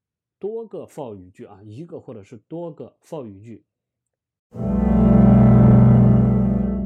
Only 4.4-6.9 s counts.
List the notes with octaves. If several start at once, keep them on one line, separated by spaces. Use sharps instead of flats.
B1 F2 B2 G3 A3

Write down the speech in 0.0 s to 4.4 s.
多个 for 语句啊，一个或者是多个 for 语句，